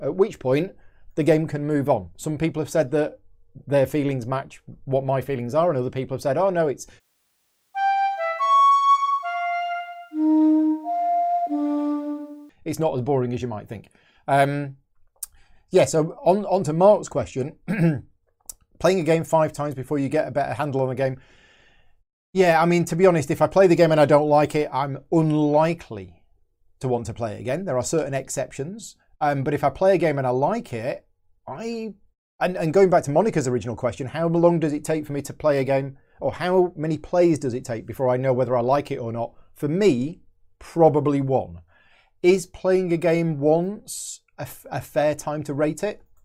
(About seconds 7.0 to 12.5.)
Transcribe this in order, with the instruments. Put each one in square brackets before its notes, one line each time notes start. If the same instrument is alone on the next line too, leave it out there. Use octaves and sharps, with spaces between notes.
[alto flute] G5
E5
C#6
F5
D#4
F5
D4